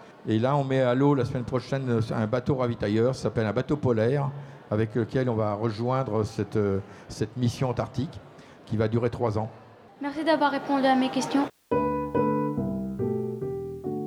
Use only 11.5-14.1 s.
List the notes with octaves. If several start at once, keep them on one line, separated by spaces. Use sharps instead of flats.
D2 B4
D3 A3 B4
C2
B2 A3 G4
E1 G4
D3 A3 F#4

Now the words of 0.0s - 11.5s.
Et là, on met à l'eau la semaine prochaine un bateau ravitailleur, ça s'appelle un bateau polaire, avec lequel on va rejoindre cette, cette mission antarctique qui va durer trois ans. Merci d'avoir répondu à mes questions.